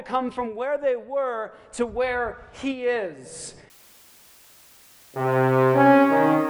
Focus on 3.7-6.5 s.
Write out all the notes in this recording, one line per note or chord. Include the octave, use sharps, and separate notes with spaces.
C3
C#4
D#3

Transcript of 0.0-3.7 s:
come from where they were to where he is.